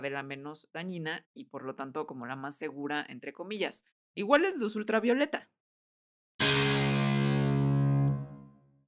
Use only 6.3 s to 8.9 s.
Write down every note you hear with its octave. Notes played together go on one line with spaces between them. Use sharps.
C#2 G#3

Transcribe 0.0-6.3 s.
de la menos dañina y por lo tanto como la más segura, entre comillas. Igual es luz ultravioleta.